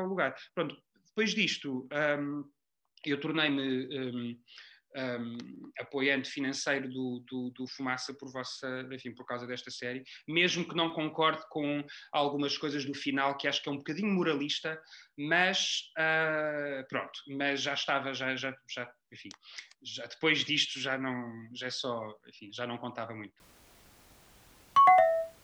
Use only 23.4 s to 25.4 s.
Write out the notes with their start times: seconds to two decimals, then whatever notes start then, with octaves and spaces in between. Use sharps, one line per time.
24.76 C#6
24.87 F#5
24.98 E5